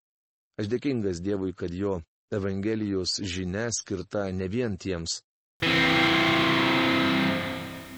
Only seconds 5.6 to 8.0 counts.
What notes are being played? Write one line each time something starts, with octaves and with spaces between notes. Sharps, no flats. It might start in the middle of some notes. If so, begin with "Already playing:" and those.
E3 C4